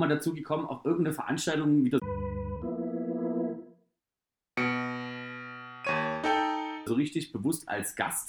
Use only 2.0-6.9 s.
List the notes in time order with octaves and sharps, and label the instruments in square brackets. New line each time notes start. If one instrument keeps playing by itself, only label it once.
[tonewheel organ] D2 G2 B4
F3 A#3 B3 E4
[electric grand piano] B2 C#7 D7
D#2 C#5 D#7
D#4 A4 G5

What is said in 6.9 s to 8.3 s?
so richtig bewusst als Gast